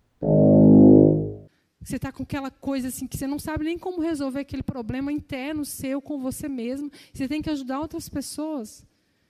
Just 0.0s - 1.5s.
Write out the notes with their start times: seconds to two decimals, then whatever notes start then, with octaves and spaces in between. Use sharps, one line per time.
0.23 G#1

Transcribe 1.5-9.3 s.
Você está com aquela coisa assim que você não sabe nem como resolver aquele problema interno seu com você mesmo. Você tem que ajudar outras pessoas.